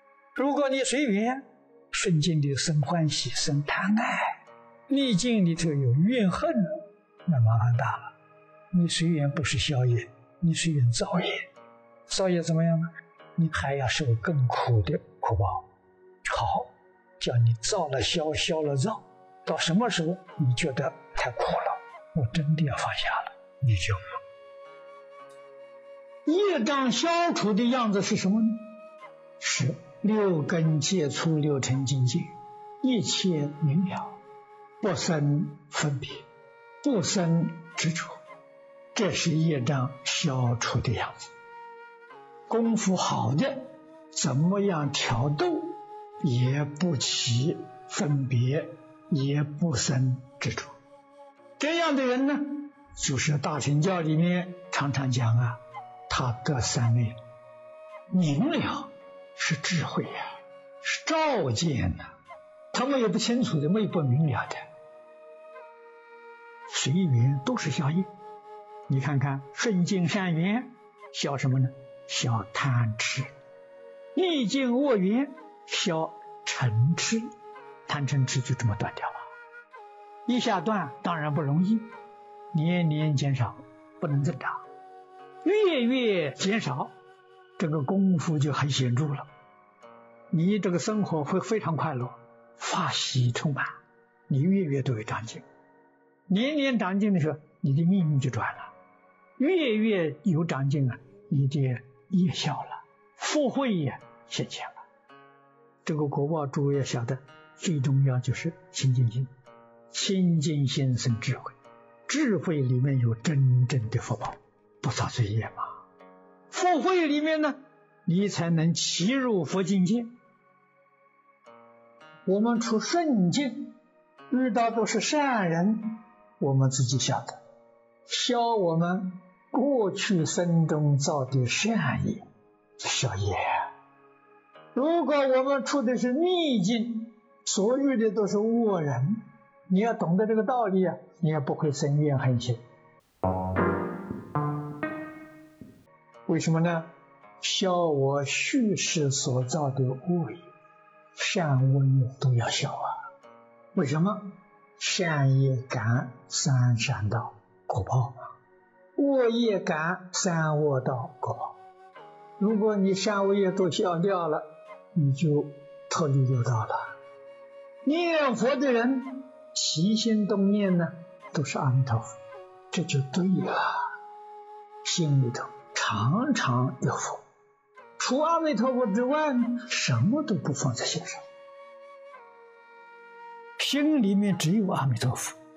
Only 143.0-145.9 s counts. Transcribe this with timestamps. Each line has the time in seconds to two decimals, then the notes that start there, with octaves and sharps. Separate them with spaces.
143.24 F#2
143.56 F3 G3 A#3 B3 D4
144.35 D3
144.83 D#4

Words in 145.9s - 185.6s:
为什么呢？消我虚事所造的恶业，善恶业都要消啊。为什么？善业感三善道果报嘛，恶业感三恶道果报。如果你善恶业都消掉了，你就脱离六道了。念佛的人。起心动念呢，都是阿弥陀佛，这就对了。心里头常常有佛，除阿弥陀佛之外，什么都不放在心上。心里面只有阿弥陀佛，